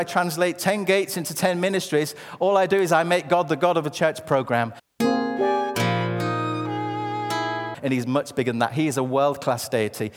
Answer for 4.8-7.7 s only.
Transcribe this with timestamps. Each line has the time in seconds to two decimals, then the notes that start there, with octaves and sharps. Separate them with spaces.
5.00 A#3 C4 G#4
5.39 G4 D5 G#5
5.76 A#2 F3 B5
6.20 D#4 D#6
6.68 G#4
7.30 E4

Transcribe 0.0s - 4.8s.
translate 10 gates into 10 ministries, all I do is I make God the God of a church program,